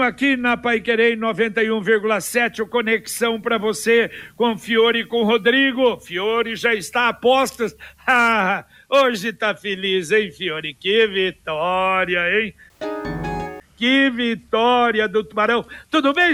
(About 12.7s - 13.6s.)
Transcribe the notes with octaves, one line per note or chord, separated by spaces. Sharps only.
D4 D#4 G#4 D#5
G1 E2 C#6 A6
F#3 G#4 G#5
C#5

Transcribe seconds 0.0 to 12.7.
aqui na Pai Querer 91,7 o conexão para você com Fiore e com Rodrigo. Fiore já está a postos. Ah, hoje tá feliz, hein, Fiore? Que vitória, hein?